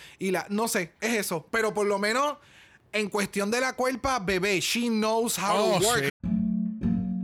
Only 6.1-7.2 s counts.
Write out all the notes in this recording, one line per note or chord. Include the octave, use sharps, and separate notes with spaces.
F#3 A3
F#3 A#3